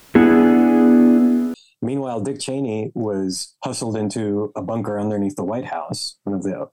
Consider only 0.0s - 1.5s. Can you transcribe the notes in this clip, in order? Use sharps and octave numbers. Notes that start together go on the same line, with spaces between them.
B3 D4 E4 G#4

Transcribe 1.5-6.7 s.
Meanwhile, Dick Cheney was hustled into a bunker underneath the White House, one of the